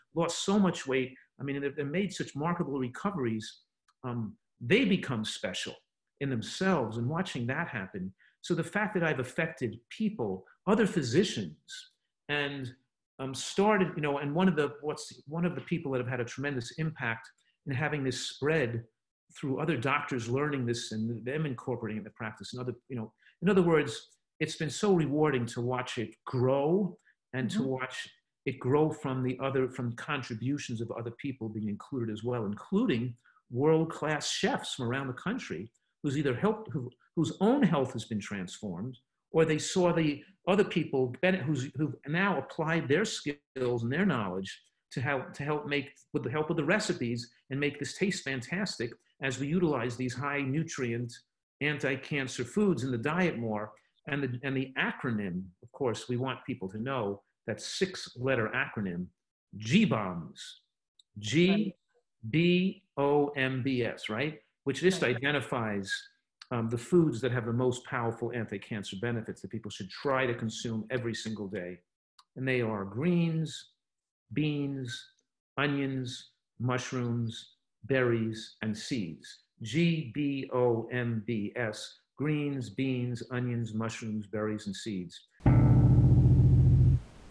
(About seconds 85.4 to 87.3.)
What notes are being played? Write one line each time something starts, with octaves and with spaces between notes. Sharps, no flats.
F1 A#1 A2 D3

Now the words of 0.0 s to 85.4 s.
lost so much weight I mean, they've, made such remarkable recoveries. Um, they become special in themselves, and watching that happen. So the fact that I've affected people, other physicians, and um, started, you know, and one of the what's one of the people that have had a tremendous impact in having this spread through other doctors learning this and them incorporating it in the practice and other, you know, in other words, it's been so rewarding to watch it grow and mm-hmm. to watch it grow from the other from contributions of other people being included as well including world-class chefs from around the country who's either helped who, whose own health has been transformed or they saw the other people who's, who've now applied their skills and their knowledge to help to help make with the help of the recipes and make this taste fantastic as we utilize these high nutrient anti-cancer foods in the diet more and the and the acronym of course we want people to know that six letter acronym, G bombs G B O M B S, right? Which just identifies um, the foods that have the most powerful anti cancer benefits that people should try to consume every single day. And they are greens, beans, onions, mushrooms, berries, and seeds. G B O M B S, greens, beans, onions, mushrooms, berries, and seeds.